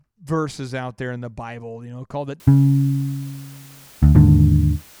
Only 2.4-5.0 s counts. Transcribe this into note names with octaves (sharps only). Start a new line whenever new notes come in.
C#3
D2
D#2 G#2 D3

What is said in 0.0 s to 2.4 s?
verses out there in the Bible, you know, called it.